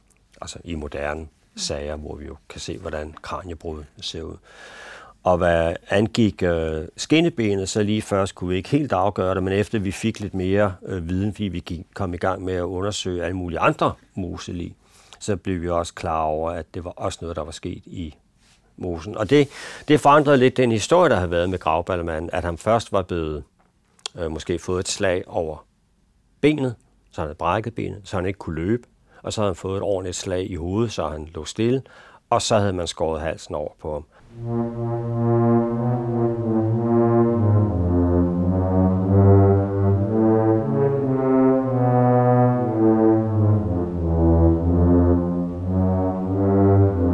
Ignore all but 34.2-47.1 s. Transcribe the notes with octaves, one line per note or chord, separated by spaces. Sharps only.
A#2
A#2
A#2
B2
A#2
A2
A#2
G#2
F2
F#2
G2
G2
A2
C#3
C3
B2
A2
G#2
F2
E2
F2
F#2
G2
F2